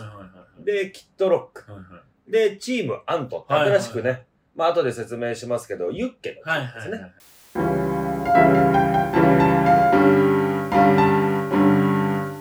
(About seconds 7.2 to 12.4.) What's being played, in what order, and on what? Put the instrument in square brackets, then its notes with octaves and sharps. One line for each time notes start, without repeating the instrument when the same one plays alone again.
[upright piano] C#2 C#3 E3 G3 C#4
F5
C#2 C#3 E3 G3 C#4 E5
F5
G5
G5
C#2 C#3 E3 G3 C#4 A5
A5
F5
G2 D3 G3 C#4
G2 D3 G3 C#4 F5
A5
G2 D3 G3 C#4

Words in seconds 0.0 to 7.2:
はいはいはい。で、キットロック。はいはい。で、チームアントってはいはい新しくね、まあ後で説明しますけど、ユッケのチームですねはいはいはいはい。